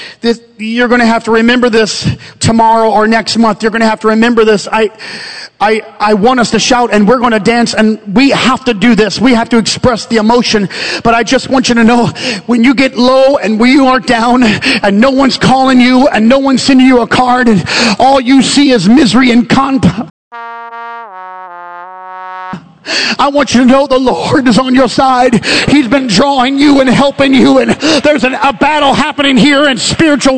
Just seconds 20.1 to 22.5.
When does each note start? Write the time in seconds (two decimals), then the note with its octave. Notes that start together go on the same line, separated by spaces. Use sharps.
20.33 A#3
20.71 A#3
21.10 F#3
21.48 F3
21.86 F#3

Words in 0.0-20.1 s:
this, you're going to have to remember this tomorrow or next month. You're going to have to remember this. I, I, I want us to shout and we're going to dance and we have to do this. We have to express the emotion. But I just want you to know when you get low and when you are down and no one's calling you and no one's sending you a card and all you see is misery and con.